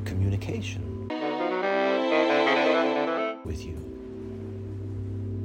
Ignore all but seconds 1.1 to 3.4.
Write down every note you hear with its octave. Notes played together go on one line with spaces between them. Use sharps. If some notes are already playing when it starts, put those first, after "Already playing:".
Already playing: B3 D#4 F#4
D3
F3
F#3
G3
C4 E4 A4 C5
D#3
D3
C#3
D3
D#3
E3
D3
D3
E3
A3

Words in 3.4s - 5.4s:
with you.